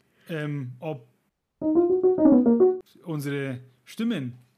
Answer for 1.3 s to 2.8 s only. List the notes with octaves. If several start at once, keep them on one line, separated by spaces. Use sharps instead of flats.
D#4
F4
F#4
F#4
D#4
C#4
B3
A#3
F#4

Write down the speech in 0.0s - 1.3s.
Ähm, ob